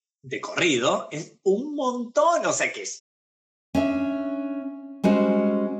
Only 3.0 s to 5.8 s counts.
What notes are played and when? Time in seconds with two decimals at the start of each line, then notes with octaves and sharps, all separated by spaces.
3.75 C#4 D4 E5
5.04 G3 G#3 C#4 F#4 C5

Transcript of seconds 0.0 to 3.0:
de corrido es un montón, o sea que